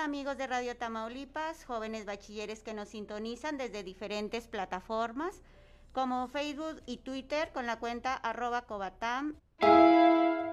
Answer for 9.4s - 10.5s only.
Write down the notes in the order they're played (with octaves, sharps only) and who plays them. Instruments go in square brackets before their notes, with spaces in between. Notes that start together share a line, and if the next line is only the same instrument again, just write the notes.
[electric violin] E4 [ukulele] G#4 [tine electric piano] E5 [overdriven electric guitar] F5